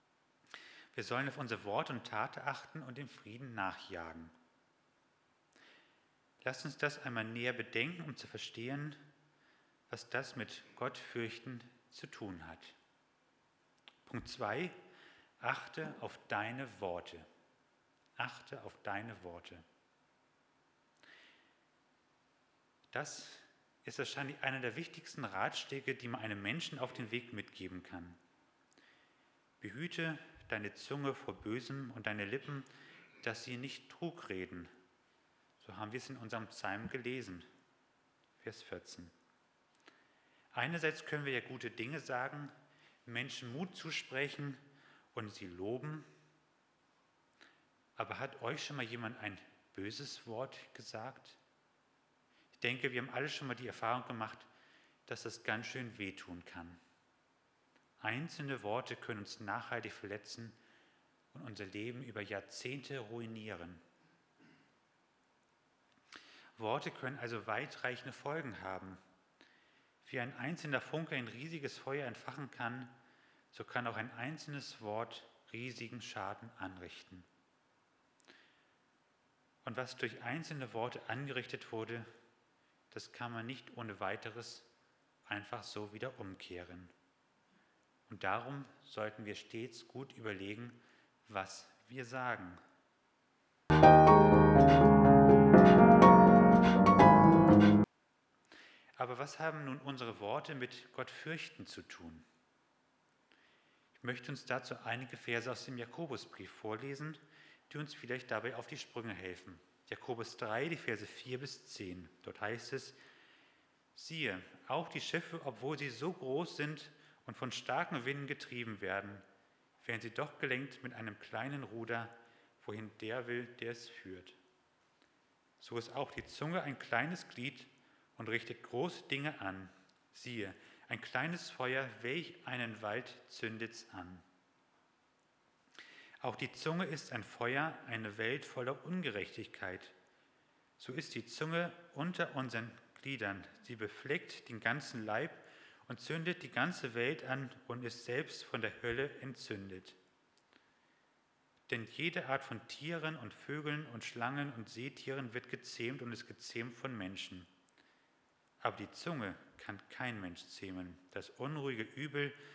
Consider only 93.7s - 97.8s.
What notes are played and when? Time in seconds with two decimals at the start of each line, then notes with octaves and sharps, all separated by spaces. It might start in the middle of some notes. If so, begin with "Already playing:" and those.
Already playing: D#2
93.83 D#2 D#5 G5
94.07 G#3 A#5 C#6
94.32 D#2
94.55 C#3
94.81 G#3
95.05 C#3
95.29 G#3
95.54 B1
95.78 A#3
96.02 B1 A#5 C#6
96.26 A#3
96.51 A#3
96.76 G2
96.86 C#6
96.99 G#1 G#5 B5
97.24 E3
97.48 G#2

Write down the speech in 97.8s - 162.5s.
Aber was haben nun unsere Worte mit Gott fürchten zu tun? Ich möchte uns dazu einige Verse aus dem Jakobusbrief vorlesen, die uns vielleicht dabei auf die Sprünge helfen. Jakobus 3, die Verse 4 bis 10. Dort heißt es, siehe, auch die Schiffe, obwohl sie so groß sind und von starken Winden getrieben werden, werden sie doch gelenkt mit einem kleinen Ruder, wohin der will, der es führt. So ist auch die Zunge ein kleines Glied und richtet große Dinge an. Siehe, ein kleines Feuer, welch einen Wald zündet's an. Auch die Zunge ist ein Feuer, eine Welt voller Ungerechtigkeit. So ist die Zunge unter unseren Gliedern. Sie befleckt den ganzen Leib und zündet die ganze Welt an und ist selbst von der Hölle entzündet. Denn jede Art von Tieren und Vögeln und Schlangen und Seetieren wird gezähmt und ist gezähmt von Menschen. Aber die Zunge kann kein Mensch zähmen, das unruhige Übel